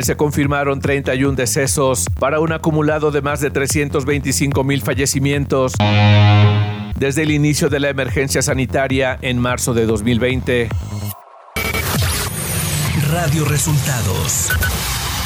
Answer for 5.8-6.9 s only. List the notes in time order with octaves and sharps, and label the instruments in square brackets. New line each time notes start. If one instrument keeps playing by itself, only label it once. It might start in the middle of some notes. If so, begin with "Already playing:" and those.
Already playing: [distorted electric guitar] G#2